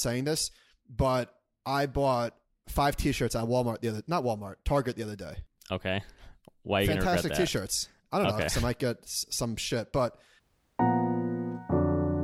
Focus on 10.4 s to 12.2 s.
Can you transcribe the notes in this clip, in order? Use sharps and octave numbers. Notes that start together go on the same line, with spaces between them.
A#2 F3 B3 F#5 A#5
F2 D3 F#3 D4